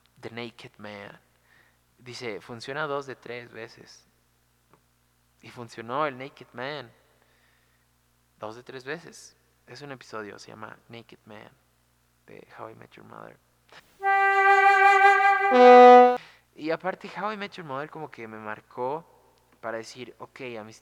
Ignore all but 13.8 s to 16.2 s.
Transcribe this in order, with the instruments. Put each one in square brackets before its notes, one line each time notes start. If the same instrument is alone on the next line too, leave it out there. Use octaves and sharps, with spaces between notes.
[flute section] G4
[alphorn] B3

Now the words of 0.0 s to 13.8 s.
The Naked Man. Dice, funciona dos de tres veces. Y funcionó el Naked Man. Dos de tres veces. Es un episodio, se llama Naked Man. De How I Met Your Mother.